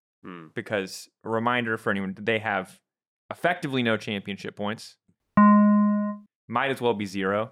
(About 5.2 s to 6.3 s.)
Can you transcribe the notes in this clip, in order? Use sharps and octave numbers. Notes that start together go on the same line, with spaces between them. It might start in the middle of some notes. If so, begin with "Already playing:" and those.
G#3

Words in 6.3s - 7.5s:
might as well be zero.